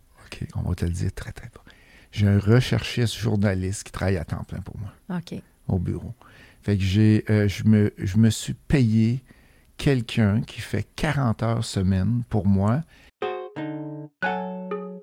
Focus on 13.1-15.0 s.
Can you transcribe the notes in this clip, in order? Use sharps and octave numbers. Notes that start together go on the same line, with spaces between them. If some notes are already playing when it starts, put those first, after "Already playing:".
F#4 G#4 C5
D3 D#4
F#3 A4 F#5 G#5 F#6
G#4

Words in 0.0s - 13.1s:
OK, on va te le dire très, très pas. J'ai un recherchiste journaliste qui travaille à temps plein pour moi, OK. au bureau. Fait que j'ai, euh, je, me, je me suis payé quelqu'un qui fait 40 heures semaine pour moi